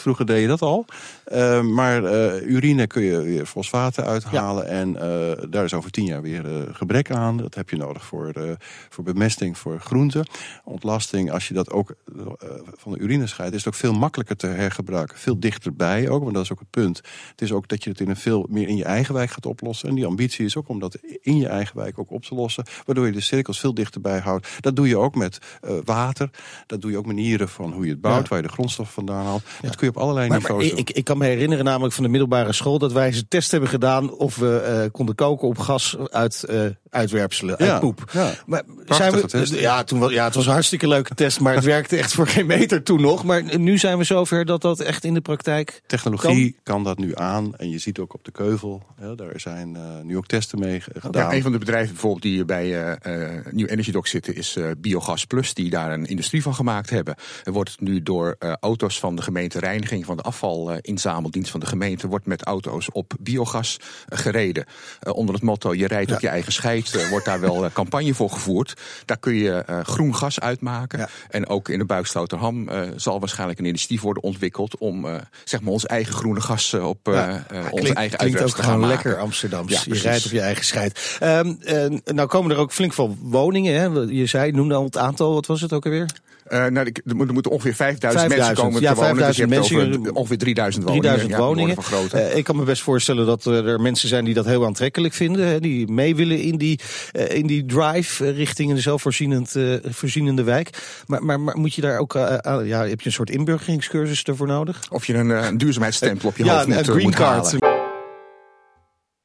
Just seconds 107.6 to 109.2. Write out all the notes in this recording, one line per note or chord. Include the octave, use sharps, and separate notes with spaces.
G4 A4 C5 D5 G5 G#5